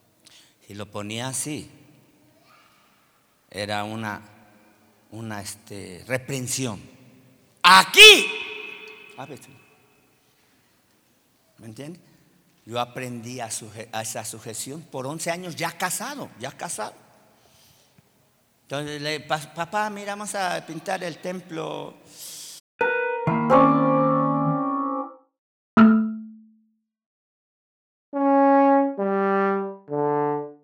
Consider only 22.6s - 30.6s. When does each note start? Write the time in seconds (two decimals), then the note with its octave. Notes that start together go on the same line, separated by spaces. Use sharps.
22.81 A#4 B4
23.27 D#3 A#3 E4
23.50 C4 C#4 D5
25.77 A3 E6 F6
28.14 C#4
28.99 G3
29.90 D3